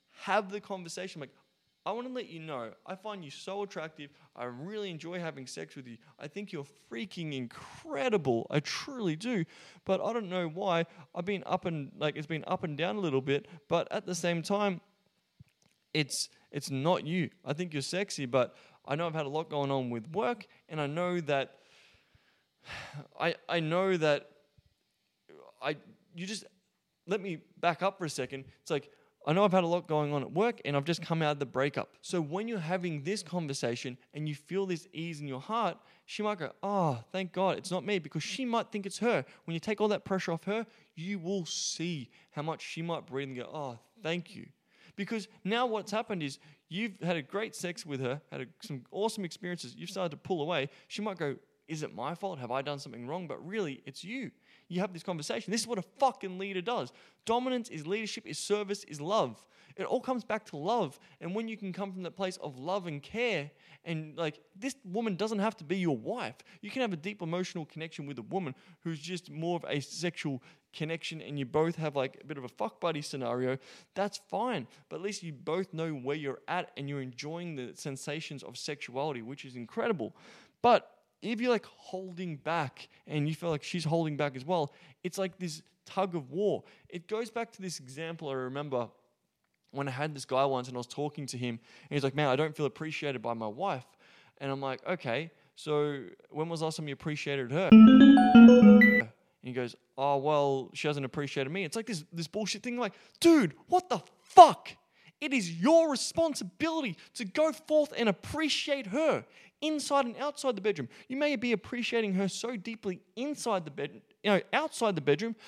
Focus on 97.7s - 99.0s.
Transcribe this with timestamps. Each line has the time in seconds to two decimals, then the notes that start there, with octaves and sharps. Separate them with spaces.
97.72 A3
97.87 C4
98.00 C#4
98.17 F#5
98.35 A#3
98.48 B4
98.62 G#3
98.81 B6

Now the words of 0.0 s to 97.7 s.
have the conversation. Like, I want to let you know, I find you so attractive. I really enjoy having sex with you. I think you're freaking incredible. I truly do. But I don't know why. I've been up and like it's been up and down a little bit, but at the same time, it's it's not you. I think you're sexy, but I know I've had a lot going on with work, and I know that I I know that I you just let me back up for a second. It's like I know I've had a lot going on at work and I've just come out of the breakup. So when you're having this conversation and you feel this ease in your heart, she might go, Oh, thank God, it's not me, because she might think it's her. When you take all that pressure off her, you will see how much she might breathe and go, Oh, thank you. Because now what's happened is you've had a great sex with her, had a, some awesome experiences, you've started to pull away. She might go, Is it my fault? Have I done something wrong? But really, it's you. You have this conversation. This is what a fucking leader does. Dominance is leadership, is service, is love. It all comes back to love. And when you can come from that place of love and care, and like this woman doesn't have to be your wife. You can have a deep emotional connection with a woman who's just more of a sexual connection and you both have like a bit of a fuck buddy scenario, that's fine. But at least you both know where you're at and you're enjoying the sensations of sexuality, which is incredible. But if you're like holding back and you feel like she's holding back as well, it's like this tug of war. It goes back to this example I remember when I had this guy once and I was talking to him, and he's like, Man, I don't feel appreciated by my wife. And I'm like, Okay, so when was the last time you appreciated her?